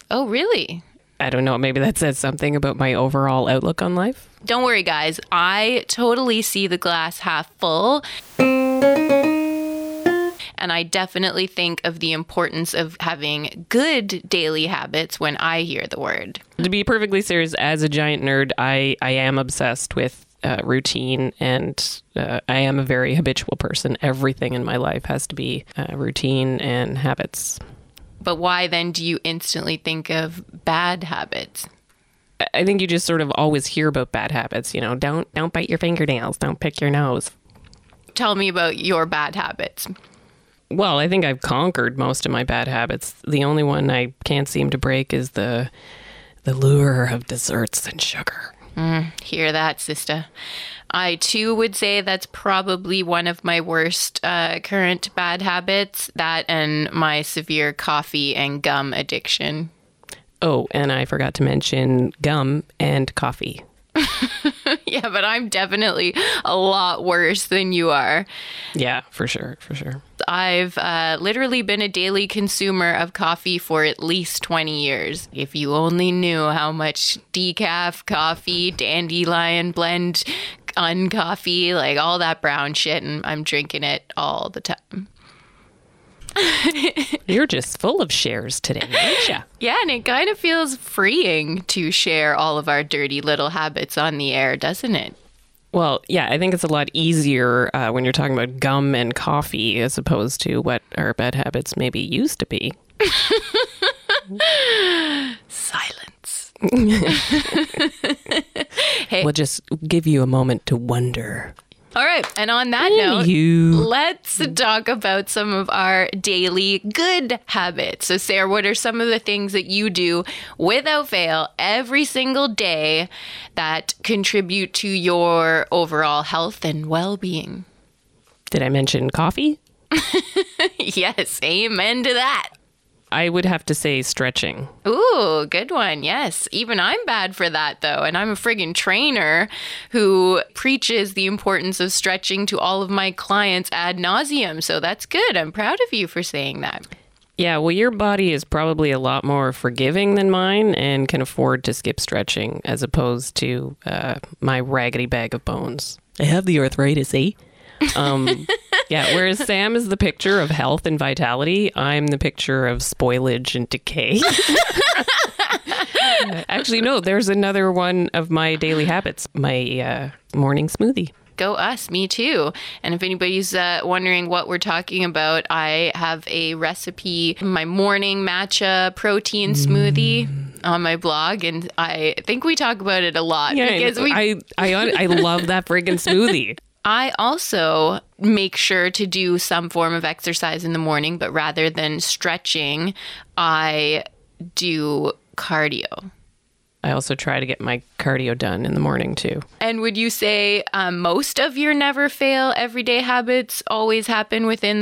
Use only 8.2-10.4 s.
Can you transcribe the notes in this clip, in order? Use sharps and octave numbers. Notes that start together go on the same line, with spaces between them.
C4
C#4
D#4
C#4
D#4
F4